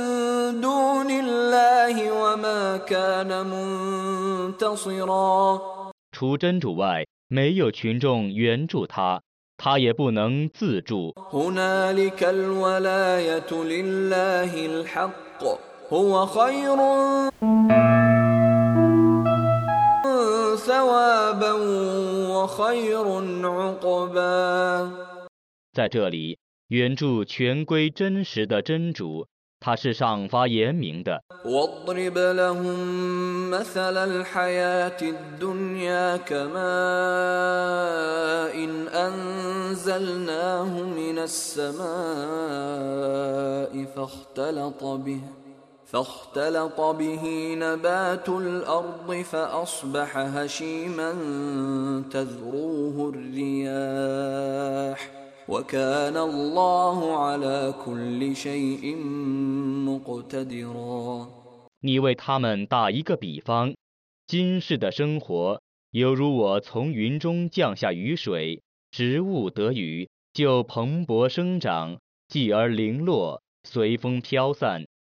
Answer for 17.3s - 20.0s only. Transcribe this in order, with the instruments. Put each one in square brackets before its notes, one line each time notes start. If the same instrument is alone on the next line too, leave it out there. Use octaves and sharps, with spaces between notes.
[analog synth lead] A3
[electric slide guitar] A#2 [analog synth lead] E5
[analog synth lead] E4
E5
G#5